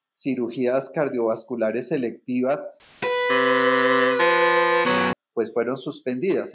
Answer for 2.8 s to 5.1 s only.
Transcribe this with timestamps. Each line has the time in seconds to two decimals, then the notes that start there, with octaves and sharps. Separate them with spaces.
3.04 B4
3.30 C3
4.20 F3
4.86 F#2 F#3 B3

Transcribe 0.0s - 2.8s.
cirugías cardiovasculares selectivas,